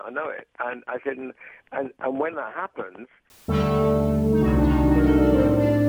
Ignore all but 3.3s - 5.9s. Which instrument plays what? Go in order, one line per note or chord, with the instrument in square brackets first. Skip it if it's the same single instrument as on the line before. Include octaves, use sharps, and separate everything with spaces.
[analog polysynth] D#2 D3 G3 A3 A4
D#4
C2 C3 F#3 G3 F#4
D4
D#3 D#4
F#3 F#4
A#4
A3 A4
D4 D5
A2 G3 C4 C5
D4 D5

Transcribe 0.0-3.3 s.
I know it, and I said, and and, and when that happens.